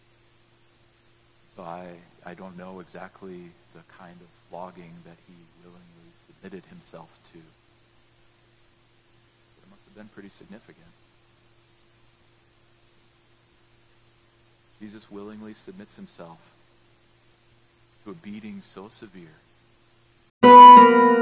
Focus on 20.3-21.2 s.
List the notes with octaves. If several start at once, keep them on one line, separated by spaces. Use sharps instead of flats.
B3 B4
A#3 A#4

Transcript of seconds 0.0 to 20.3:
So I, I don't know exactly the kind of flogging that he willingly submitted himself to. But it must have been pretty significant. Jesus willingly submits himself to a beating so severe,